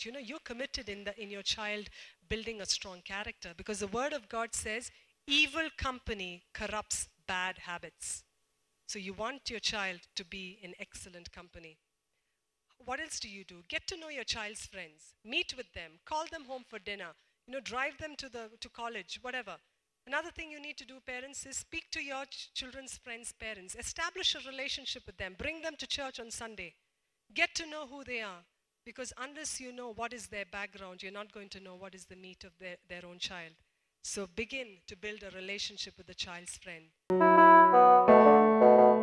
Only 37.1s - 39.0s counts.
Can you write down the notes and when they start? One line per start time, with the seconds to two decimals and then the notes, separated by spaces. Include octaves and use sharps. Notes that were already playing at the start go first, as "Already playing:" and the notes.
Already playing: F#3
37.20 E4
37.37 E4
37.73 B3
38.08 B2 A3
38.25 D3
38.61 B2
38.78 B2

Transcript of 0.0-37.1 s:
you know you're committed in, the, in your child building a strong character because the word of god says evil company corrupts bad habits so you want your child to be in excellent company what else do you do? Get to know your child's friends, meet with them, call them home for dinner, you know, drive them to, the, to college, whatever. Another thing you need to do, parents, is speak to your ch- children's friends' parents. Establish a relationship with them. Bring them to church on Sunday. Get to know who they are. Because unless you know what is their background, you're not going to know what is the meat of their, their own child. So begin to build a relationship with the child's friend.